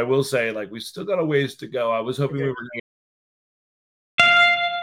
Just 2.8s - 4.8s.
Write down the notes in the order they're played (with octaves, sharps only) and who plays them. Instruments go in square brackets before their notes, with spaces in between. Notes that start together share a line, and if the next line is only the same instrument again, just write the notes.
[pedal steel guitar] F5